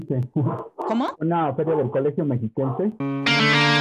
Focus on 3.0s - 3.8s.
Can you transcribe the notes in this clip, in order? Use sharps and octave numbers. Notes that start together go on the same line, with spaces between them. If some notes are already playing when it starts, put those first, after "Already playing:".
Already playing: C#3
D3 A#3
A3
A#3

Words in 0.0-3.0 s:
¿Cómo? Una feria del Colegio Mexiquense.